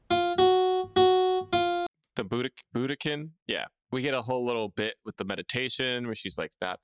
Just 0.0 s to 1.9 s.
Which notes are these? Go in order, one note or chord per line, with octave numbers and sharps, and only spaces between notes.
F4
F#4
F#4
F4